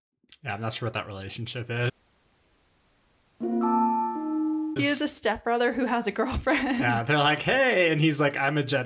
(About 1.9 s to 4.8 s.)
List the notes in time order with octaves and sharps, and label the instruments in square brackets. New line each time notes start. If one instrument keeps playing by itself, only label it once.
[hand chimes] A#3 C4 F4
A5 D6 E6
D#4